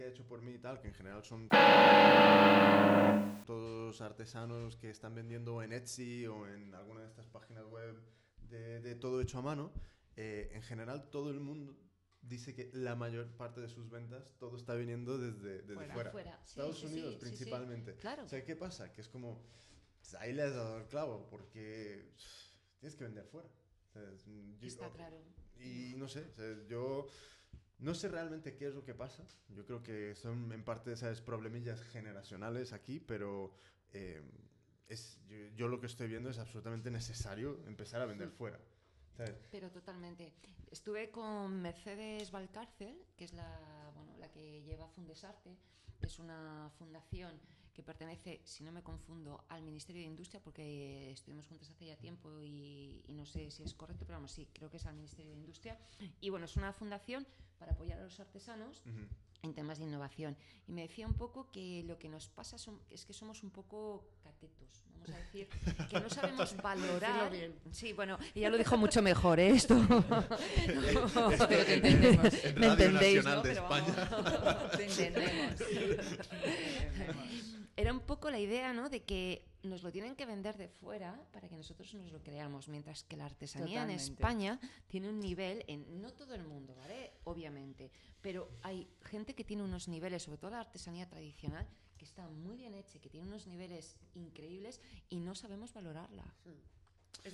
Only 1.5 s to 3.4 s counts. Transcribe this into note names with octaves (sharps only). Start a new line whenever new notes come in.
G#2 D4 B4 C#5 G#5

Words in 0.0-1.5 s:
que ha hecho por mí y tal, que en general son